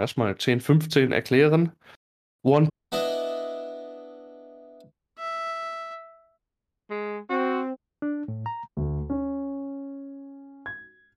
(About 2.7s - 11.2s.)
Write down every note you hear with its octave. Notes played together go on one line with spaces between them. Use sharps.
B3 D4 E4 D#5
E5
G#3
C4 F#4
D4
A2
A#5
D2
C#4
G#6